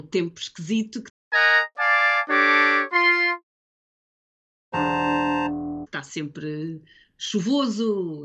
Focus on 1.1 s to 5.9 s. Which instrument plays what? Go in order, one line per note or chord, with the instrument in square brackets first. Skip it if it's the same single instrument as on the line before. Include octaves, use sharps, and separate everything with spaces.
[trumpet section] A#4 D#5 F#5 G#5 A#5
D5 F5 G#5 A5 D6
D4 G4 A4 C#5 D6
F4 C6
[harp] E1 D4 [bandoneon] C5 A5 A#5